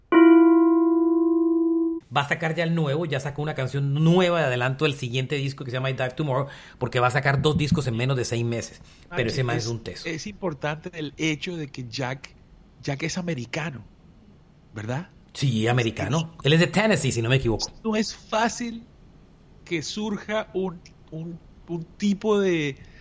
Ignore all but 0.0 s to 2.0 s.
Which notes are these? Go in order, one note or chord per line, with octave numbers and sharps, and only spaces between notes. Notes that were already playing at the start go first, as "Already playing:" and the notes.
E4 F4